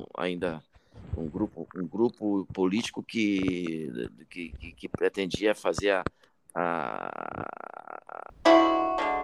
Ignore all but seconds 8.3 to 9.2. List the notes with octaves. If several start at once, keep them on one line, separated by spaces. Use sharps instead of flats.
D3 F3 G#3 E4 F#4
D3 F3 G#3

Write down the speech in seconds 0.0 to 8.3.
ainda um grupo, um grupo político que, que, que pretendia fazer a, a,